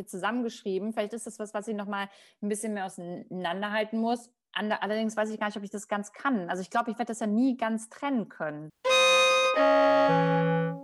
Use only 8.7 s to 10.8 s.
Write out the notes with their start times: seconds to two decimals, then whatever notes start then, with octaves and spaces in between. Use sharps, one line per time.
8.85 C5 D#6
9.56 C#4 D#5
10.08 E3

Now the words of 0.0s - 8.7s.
jetzt zusammengeschrieben. Vielleicht ist das was, was ich nochmal ein bisschen mehr auseinanderhalten muss. Allerdings weiß ich gar nicht, ob ich das ganz kann. Also ich glaube, ich werde das ja nie ganz trennen können.